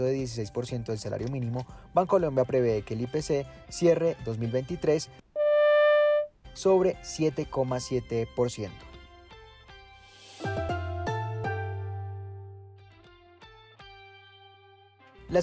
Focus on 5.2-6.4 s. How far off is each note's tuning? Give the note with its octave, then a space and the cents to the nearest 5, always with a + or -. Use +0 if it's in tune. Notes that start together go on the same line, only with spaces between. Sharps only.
D5 +20